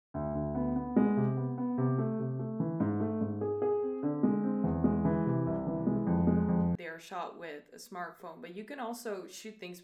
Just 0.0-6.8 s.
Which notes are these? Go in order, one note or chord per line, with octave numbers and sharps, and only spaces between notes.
D2
D2
B3
B3
G#3
C3
B3
B3
C3
A3
C3
A3
E3
G#2
A3
G#2
G#4
G#4
C4
D3
G#3
C4
E2
G#3
E3
C3
C2
E3
G#3
F2
G#3
F2